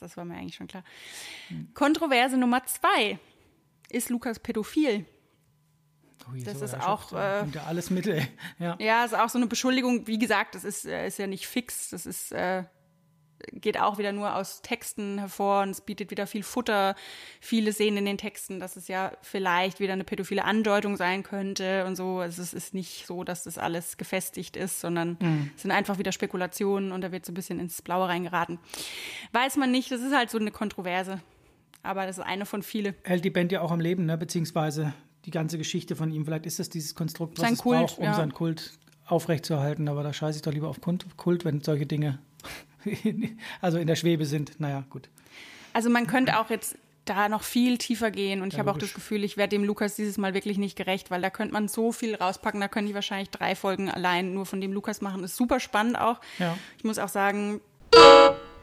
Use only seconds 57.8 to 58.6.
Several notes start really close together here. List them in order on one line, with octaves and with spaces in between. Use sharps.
A#4 E4 D4 C#4